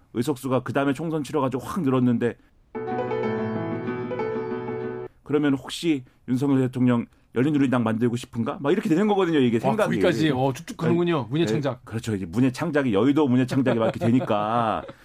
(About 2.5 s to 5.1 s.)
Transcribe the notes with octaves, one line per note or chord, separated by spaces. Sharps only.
B2 A4
F#4
B2
B4
B2 A4
A2 A4
A2
E3
B2
B2
B2
B4
B2 A4
B2
B2
B2 A4
B2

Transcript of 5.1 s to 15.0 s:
그러면 혹시 윤석열 대통령 열린우리당 만들고 싶은가? 막 이렇게 되는 거거든요. 이게 생각이. 아, 거기까지 어, 쭉쭉 가는군요. 네. 문예 창작. 네, 그렇죠. 이제 문예 창작이 여의도 문예 창작이 막 이렇게 되니까.